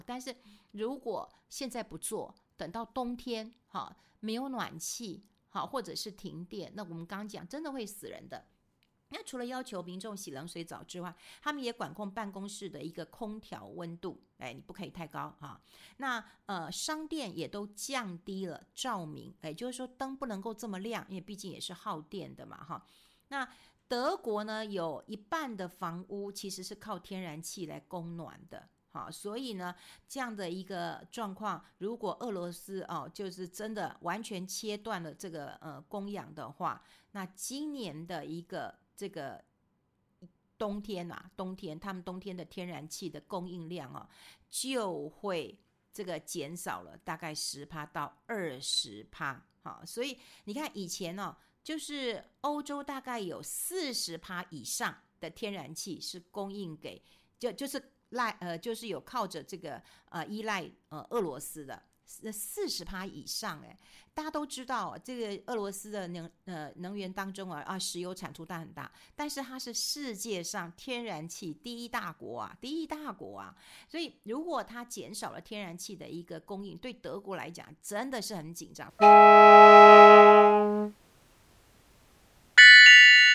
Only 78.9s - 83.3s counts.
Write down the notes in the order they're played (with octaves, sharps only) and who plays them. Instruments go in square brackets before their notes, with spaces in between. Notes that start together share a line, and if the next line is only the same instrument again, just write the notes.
[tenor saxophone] G#3 [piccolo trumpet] E5 [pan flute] G#5
[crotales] F#6 A6 B6 C#7 F#7
B6 F7